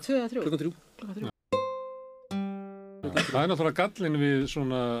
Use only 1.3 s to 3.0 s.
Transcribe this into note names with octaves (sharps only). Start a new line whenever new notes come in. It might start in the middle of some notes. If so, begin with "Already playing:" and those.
C5
G3